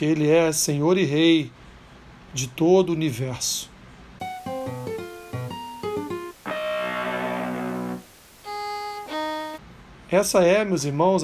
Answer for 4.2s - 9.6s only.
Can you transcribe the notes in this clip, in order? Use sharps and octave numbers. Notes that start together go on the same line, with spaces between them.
F#5
C4
B2
A4
F4
B2
A#5
G#4
D4
F4
B1 D#5
G#4
D#4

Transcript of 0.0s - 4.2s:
Ele é Senhor e Rei de todo o universo.